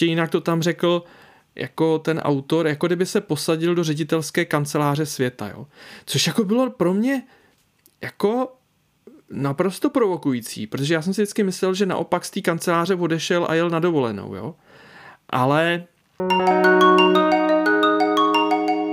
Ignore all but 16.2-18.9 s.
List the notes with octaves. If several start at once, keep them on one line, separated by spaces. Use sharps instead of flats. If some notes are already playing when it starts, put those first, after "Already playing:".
Already playing: F#3
A#5
F#3
D#4 F#5
F#4 F#6
C#6
A#5
D#4 D#6
F#5
D#5
G#4 F#6
D#6
F#5
C#6
A#5
F#5
F#5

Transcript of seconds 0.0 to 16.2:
jinak to tam řekl jako ten autor, jako kdyby se posadil do ředitelské kanceláře světa, jo. Což jako bylo pro mě jako naprosto provokující, protože já jsem si vždycky myslel, že naopak z té kanceláře odešel a jel na dovolenou, jo. Ale